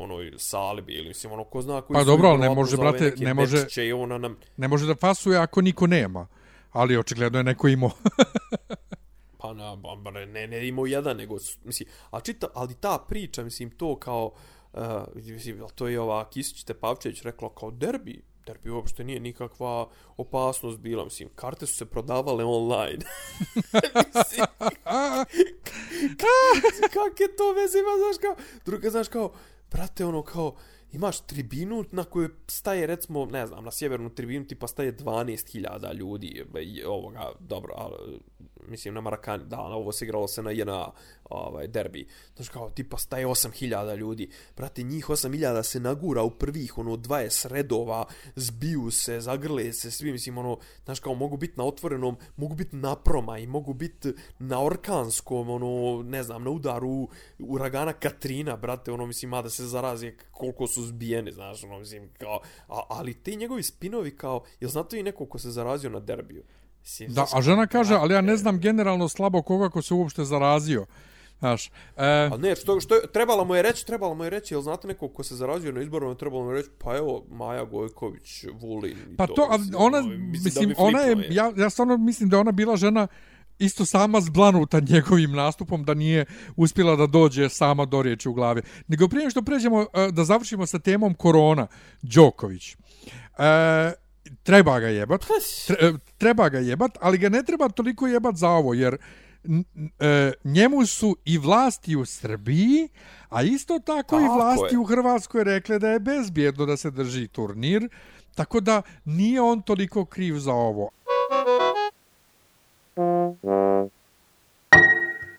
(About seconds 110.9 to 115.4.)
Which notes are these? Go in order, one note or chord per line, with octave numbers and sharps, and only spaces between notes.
B4 C#5
C4 C#5
B3 B4
F#4 B4 E5
G#4
F3
G2
A#6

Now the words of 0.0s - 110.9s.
onoj sali bili, mislim, ono, ko zna koji pa su... Pa dobro, ali ne može, brate, ne može, i ona nam... ne može da fasuje ako niko nema, ali očigledno je neko imao. pa na, ne, ne imao jedan, nego, mislim, a čita, ali ta priča, mislim, to kao, uh, mislim, to je ova Kisić Tepavčević rekla kao derbi, derbi uopšte nije nikakva opasnost bila, mislim, karte su se prodavale online. mislim, kak je to veze ima, znaš kao, druga, znaš kao, brate, ono kao, imaš tribinu na kojoj staje, recimo, ne znam, na sjevernu tribinu tipa staje 12.000 ljudi, ovoga, dobro, ali, mislim na Marakani, da, na ovo se igralo se na jedna ovaj, derbi. Znaš, kao, tipa, staje 8000 ljudi. Brate, njih 8000 se nagura u prvih, ono, 20 redova, zbiju se, zagrle se, svi, mislim, ono, znaš, kao, mogu biti na otvorenom, mogu biti na proma i mogu biti na orkanskom, ono, ne znam, na udaru uragana Katrina, brate, ono, mislim, mada se zarazi koliko su zbijeni, znaš, ono, mislim, kao, a, ali te njegovi spinovi, kao, jel znate i neko ko se zarazio na derbiju? Mislim, Da, a žena kaže, ali ja ne znam generalno slabo koga ko se uopšte zarazio. Znaš, e, A ne, što, što je, trebalo mu je reći, trebalo mu je reći, jel znate nekog ko se zarazio na izboru, trebalo mu je reći, pa evo, Maja Gojković, Vulin. i pa to, a mislim, ona, ono, mislim, da bi ona je, fliknuo, ja, ja stvarno mislim da je ona bila žena isto sama zblanuta njegovim nastupom da nije uspjela da dođe sama do riječi u glavi. Nego prije što pređemo e, da završimo sa temom korona, Đoković. E, treba ga jebat, tre, e, treba ga jebat, ali ga ne treba toliko jebat za ovo, jer e, njemu su i vlasti u Srbiji, a isto tako, i Tako vlasti je. u Hrvatskoj rekle da je bezbjedno da se drži turnir, tako da nije on toliko kriv za ovo.